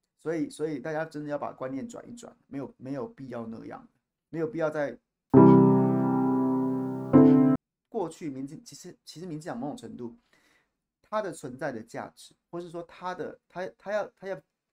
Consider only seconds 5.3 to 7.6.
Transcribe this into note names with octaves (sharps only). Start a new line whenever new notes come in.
C3 E3 G3
D3 C4 E4